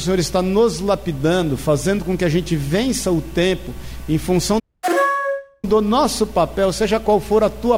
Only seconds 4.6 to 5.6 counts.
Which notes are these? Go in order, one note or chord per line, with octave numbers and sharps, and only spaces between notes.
F#5
F4
C#5